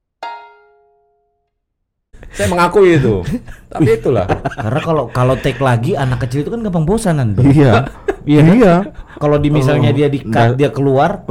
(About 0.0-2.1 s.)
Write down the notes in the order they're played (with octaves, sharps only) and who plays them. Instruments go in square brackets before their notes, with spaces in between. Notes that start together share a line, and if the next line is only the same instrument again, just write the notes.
[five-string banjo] G#4 F5 G#5 A#5